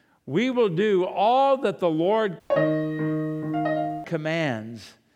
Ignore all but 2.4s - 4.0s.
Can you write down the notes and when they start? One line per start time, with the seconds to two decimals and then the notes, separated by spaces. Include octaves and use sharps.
2.50 C#5
2.56 D#3 D#5
2.99 D#3
3.43 D#3
3.54 F5
3.65 D#5
3.76 F5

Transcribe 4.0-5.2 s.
commands,